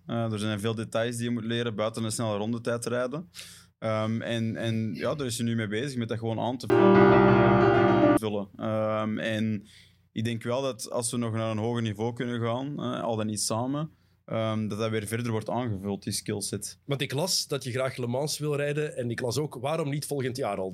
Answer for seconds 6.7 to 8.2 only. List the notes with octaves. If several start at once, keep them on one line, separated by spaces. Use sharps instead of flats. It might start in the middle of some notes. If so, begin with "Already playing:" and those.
Already playing: A#2 D#4 G4
G3
C2
C2
A#2
C2
C2 G4
C2 F4
D#4
D4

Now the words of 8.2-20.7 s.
vullen. Ehm, en ik denk wel dat als we nog naar een hoger niveau kunnen gaan, eh, al dan niet samen, ehm, dat dat weer verder wordt aangevuld, die skillset. Want ik las dat je graag Le Mans wil rijden en ik las ook waarom niet volgend jaar al.